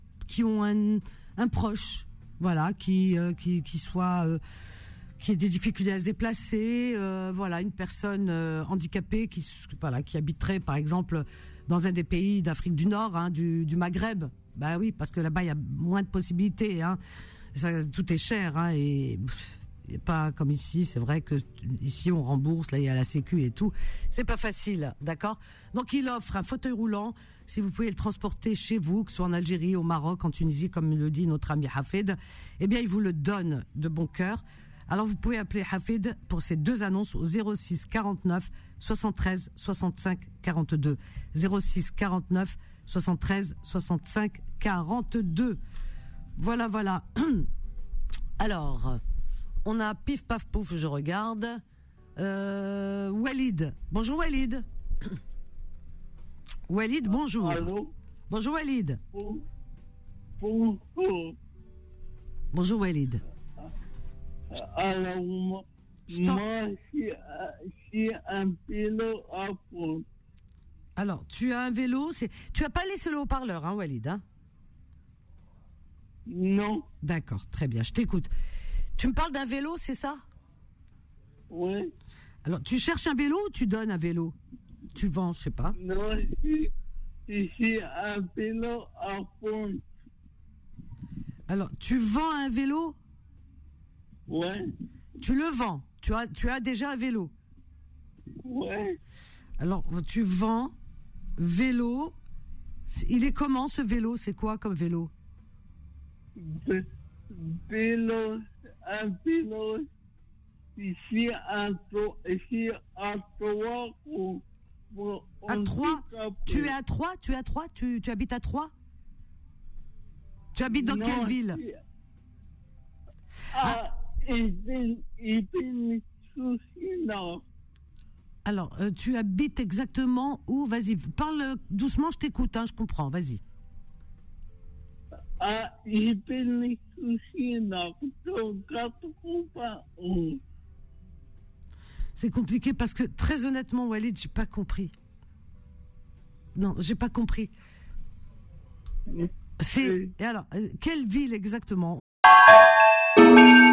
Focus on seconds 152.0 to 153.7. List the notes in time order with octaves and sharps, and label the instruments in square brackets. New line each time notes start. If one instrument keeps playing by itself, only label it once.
[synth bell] F#5 A5 B5 C#6 G6 G#6
E5 A5 G#6
E7
B3 E4 G#4
A5 G6 C#7 F7